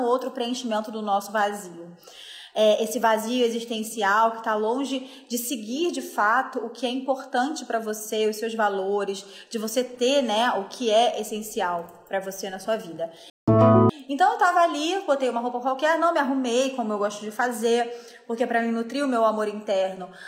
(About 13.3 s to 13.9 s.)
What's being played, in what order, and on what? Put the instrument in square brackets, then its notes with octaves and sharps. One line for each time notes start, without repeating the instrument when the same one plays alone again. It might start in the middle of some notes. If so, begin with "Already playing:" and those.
[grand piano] A2 [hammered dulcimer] A3
[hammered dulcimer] B3
[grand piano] F#4